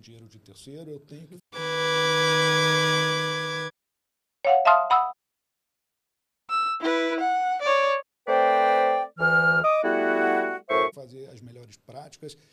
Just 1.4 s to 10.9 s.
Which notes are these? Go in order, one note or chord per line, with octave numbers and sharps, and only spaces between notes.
D#3 B4 D6 G#6
C#5 F5 F#5
E5 F5 A5 C6 D#6 F6
F#5 B5 D#6 E6
E6
E4 B4
F#5
C#5 D5
A3 C4 B4 C5 D5 G5
D2 E3 F6
D#5 D6 D#6
G3 A3 B3 E4 F#4
F#2 A2 C5 E5 C#6